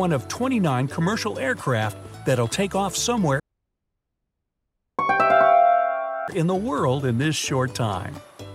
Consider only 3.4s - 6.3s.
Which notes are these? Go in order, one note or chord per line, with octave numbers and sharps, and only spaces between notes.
C#6
G5
E5
F5
C#6